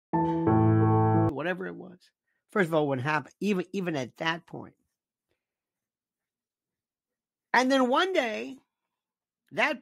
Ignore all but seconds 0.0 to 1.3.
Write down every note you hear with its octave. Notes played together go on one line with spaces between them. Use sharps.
E3 A5
A2
A3
E3